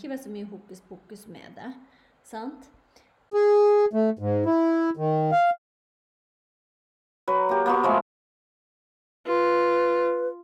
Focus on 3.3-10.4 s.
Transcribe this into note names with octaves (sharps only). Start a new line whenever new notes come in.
G#4
A3
G#2
E4
D#3
F5
F#3 B4
A#3 G4
A#3 B3 F#4
F3 G#3 A3
F4 B4